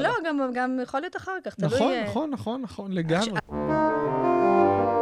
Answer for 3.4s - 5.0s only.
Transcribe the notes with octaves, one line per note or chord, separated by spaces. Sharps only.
D2
D#4
D3
C3
F4
G3
G2
A#3